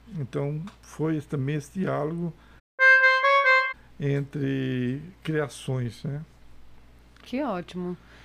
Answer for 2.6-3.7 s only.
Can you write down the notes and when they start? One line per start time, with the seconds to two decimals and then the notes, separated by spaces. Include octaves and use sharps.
2.80 C5
3.02 C5
3.24 C#5
3.45 C5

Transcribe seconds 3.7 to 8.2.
entre criações, né? Que ótimo.